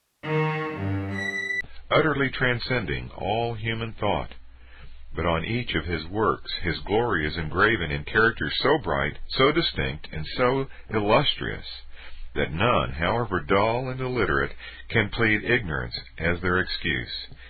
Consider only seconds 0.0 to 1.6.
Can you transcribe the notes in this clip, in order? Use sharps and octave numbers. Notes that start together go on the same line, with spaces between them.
D#3
G2
B6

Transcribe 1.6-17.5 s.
utterly transcending all human thought. But on each of his works his glory is engraven in characters so bright, so distinct, and so illustrious, that none, however dull and illiterate, can plead ignorance as their excuse.